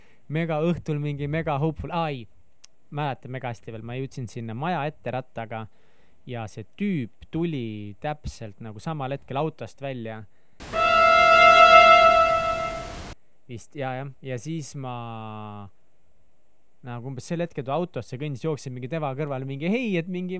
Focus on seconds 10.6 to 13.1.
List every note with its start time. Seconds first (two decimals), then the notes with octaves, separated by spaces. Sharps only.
10.76 E5 F5